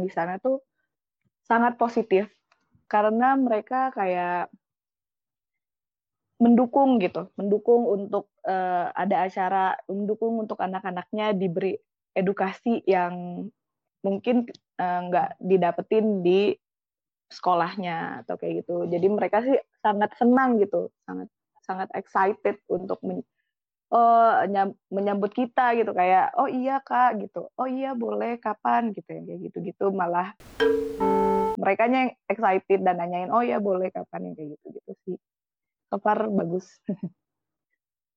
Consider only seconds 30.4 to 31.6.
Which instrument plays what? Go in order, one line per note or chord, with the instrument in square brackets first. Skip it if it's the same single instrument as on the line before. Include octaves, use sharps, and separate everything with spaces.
[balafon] C#4 A4 A#4
[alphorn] G3 [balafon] C#4 [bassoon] A4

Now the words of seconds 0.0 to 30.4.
di sana tuh sangat positif karena mereka kayak mendukung gitu, mendukung untuk uh, ada acara, mendukung untuk anak-anaknya diberi edukasi yang mungkin nggak uh, didapetin di sekolahnya atau kayak gitu. Jadi mereka sih sangat senang gitu, sangat sangat excited untuk oh menyambut kita gitu kayak oh iya kak gitu. Oh iya boleh kapan? gitu yang kayak gitu gitu malah